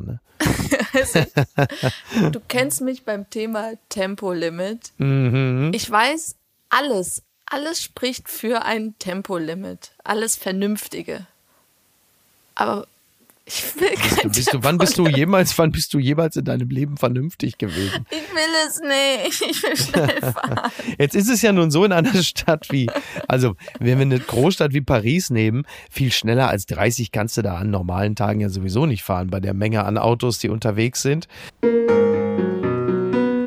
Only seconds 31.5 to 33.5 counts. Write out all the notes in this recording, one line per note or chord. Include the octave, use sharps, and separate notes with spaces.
A#3
G#2 A#4
G#2
F#3
B2
F#3
B3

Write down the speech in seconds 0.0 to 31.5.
Ne? du kennst mich beim Thema Tempolimit. Mhm. Ich weiß alles, alles spricht für ein Tempolimit. Alles Vernünftige aber ich will kein bist du, wann bist du jemals, wann bist du jemals in deinem Leben vernünftig gewesen? Ich will es nicht. Ich will schnell fahren. Jetzt ist es ja nun so in einer Stadt wie, also wenn wir eine Großstadt wie Paris nehmen, viel schneller als 30 kannst du da an normalen Tagen ja sowieso nicht fahren, bei der Menge an Autos, die unterwegs sind.